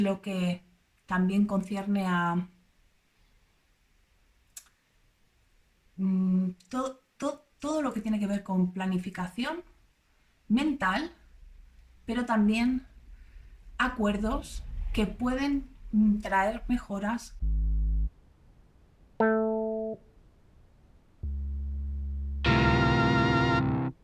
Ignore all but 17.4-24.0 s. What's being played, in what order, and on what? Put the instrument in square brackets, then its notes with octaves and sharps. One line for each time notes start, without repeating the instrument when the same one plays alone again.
[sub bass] G#1
[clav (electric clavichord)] A3
[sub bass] C#2
[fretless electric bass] D1 C2 A3 [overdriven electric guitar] C3 E3 [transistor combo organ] F4 A#4